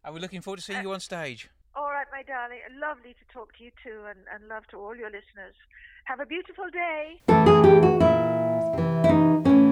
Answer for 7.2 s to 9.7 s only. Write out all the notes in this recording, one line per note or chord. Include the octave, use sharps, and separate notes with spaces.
A2 E3 A4
G#4
G4
F#4
A#2 E4
C3 E3
E4
D#4
A2 E3 C#4